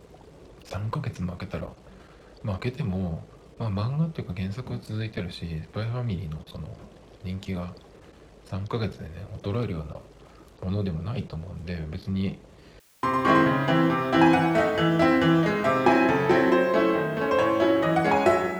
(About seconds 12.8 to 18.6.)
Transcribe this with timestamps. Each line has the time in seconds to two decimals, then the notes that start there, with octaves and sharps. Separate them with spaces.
13.03 C3 C6
13.14 C6
13.25 D#3 G#3 C4 E4 C#6
13.35 C6
13.46 C#3
13.68 E3 C4 E4
13.90 C3
14.13 E3 C4 E4
14.21 G#5
14.33 E3 F#5
14.55 A3 D#4 E5
14.78 E3
14.99 C4 E4
15.21 E3
15.43 G#3 D#4
15.64 C3 E5
15.86 F#3 C4 E4 G#5
16.09 C#3 A4
16.29 F#3 C4 E4
16.52 F#3 C5
16.74 A3 C#4 E4
16.95 D#3
17.17 A3 C#4
17.31 C5
17.39 A2 C#5
17.60 F#3 C#4 E4
17.82 E3 D#5
17.96 F#5
18.04 G#3 C#4
18.11 G#5
18.26 F#3 E5